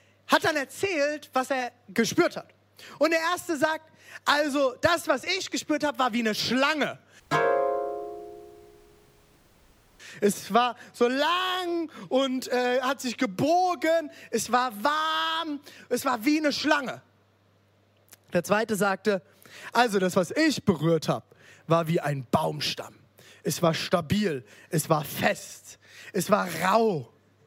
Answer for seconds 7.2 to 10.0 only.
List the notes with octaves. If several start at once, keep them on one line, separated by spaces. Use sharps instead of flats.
E4 F4 G#4 A#4 C5 C#5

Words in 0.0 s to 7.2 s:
hat dann erzählt, was er gespürt hat. Und der Erste sagt, also das, was ich gespürt habe, war wie eine Schlange.